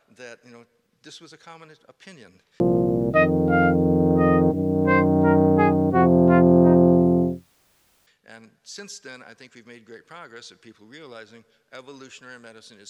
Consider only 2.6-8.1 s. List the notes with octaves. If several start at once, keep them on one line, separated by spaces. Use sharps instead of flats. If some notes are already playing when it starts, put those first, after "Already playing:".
Already playing: C2 A#2 F3
F2 D#3 D#5
F5
D#5
F#2 D#3
C5
A#4
G#4
F2 C3 F3 F#4
F4
D#4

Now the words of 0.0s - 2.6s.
that, you know, this was a common opinion.